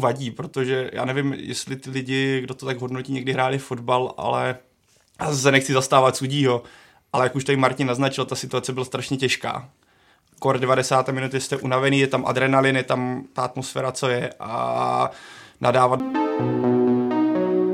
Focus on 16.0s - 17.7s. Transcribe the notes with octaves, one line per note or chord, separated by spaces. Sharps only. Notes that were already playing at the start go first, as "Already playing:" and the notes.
Already playing: C4
D#4 A4
B2
B2
B2
D#4
F#3